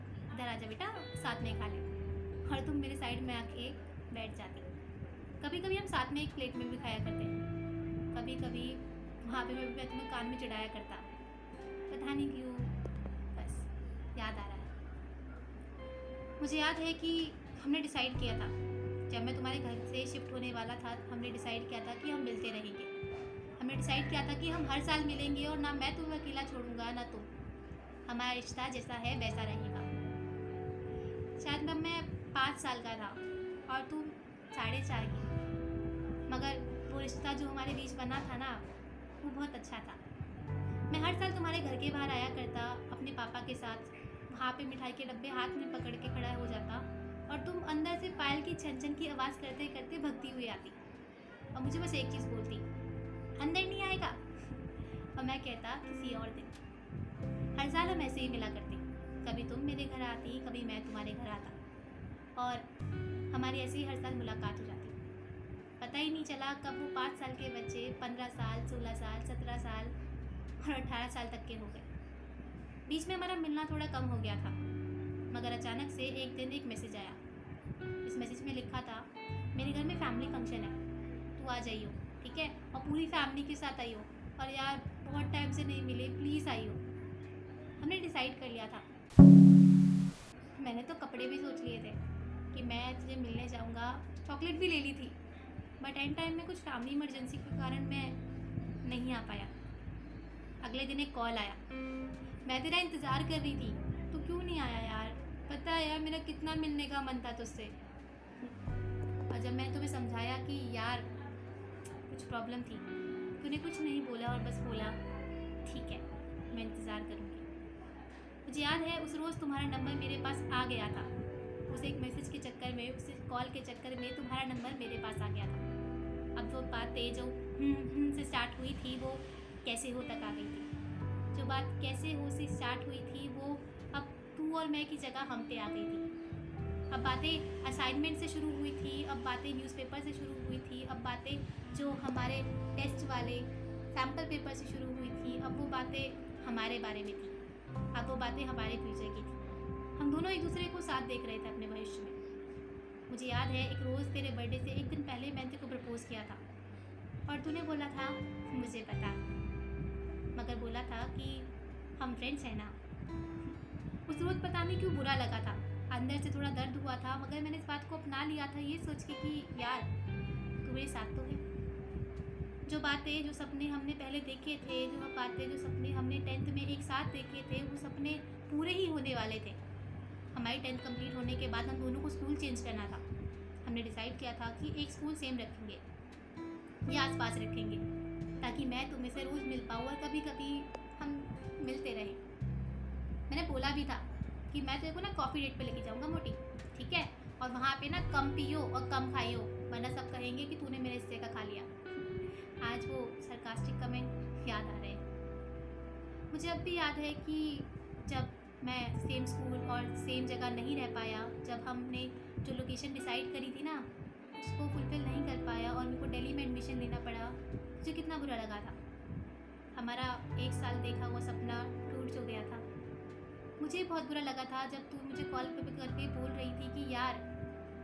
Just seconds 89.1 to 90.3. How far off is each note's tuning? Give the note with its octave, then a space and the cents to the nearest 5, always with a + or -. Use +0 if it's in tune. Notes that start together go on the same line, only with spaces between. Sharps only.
D3 +30 F#3 +0 C#4 +0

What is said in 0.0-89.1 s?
इधर आ जा बेटा, साथ में खा ले। और तुम मेरे साइड में आके बैठ जाती। कभी कभी हम साथ में एक प्लेट में भी खाया करते। कभी कभी वहाँ पे मैं तुम्हें कान में चढ़ाया करता। पता नहीं क्यों, बस, याद आ रहा है। मुझे याद है कि हमने डिसाइड किया था। जब मैं तुम्हारे घर से शिफ्ट होने वाला था, हमने डिसाइड किया था कि हम मिलते रहेंगे। हमने डिसाइड किया था कि हम हर साल मिलेंगे और ना मैं तुम्हें अकेला छोड़ूँगा, ना तुम। हमारा रिश्ता जैसा है, वैसा रहेगा। शायद मैं मैं पाँच साल का था और तुम साढ़े चार की। मगर वो रिश्ता जो हमारे बीच बना था ना वो बहुत अच्छा था। मैं हर साल तुम्हारे घर के बाहर आया करता, अपने पापा के साथ, वहाँ पे मिठाई के डब्बे हाथ में पकड़ के खड़ा हो जाता और तुम अंदर से पायल की छन छन की आवाज़ करते करते भगती हुई आती। और मुझे बस एक चीज़ बोलती, अंदर नहीं आएगा? और मैं कहता, किसी और दिन। हर साल हम ऐसे ही मिला करते। कभी तुम मेरे घर आती, कभी मैं तुम्हारे घर आता। और हमारी ऐसे हर साल मुलाकात हो जाती। पता ही नहीं चला कब वो पाँच साल के बच्चे, पंद्रह साल, सोलह साल, सत्रह साल और अठारह साल तक के हो गए। बीच में हमारा मिलना थोड़ा कम हो गया था, मगर अचानक से एक दिन एक मैसेज आया। इस मैसेज में लिखा था, मेरे घर में फैमिली फ़ंक्शन है, तू आ जाइयो, ठीक है? और पूरी फैमिली के साथ आइयो, और यार, बहुत टाइम से नहीं मिले प्लीज़ आइयो। हमने डिसाइड कर लिया था।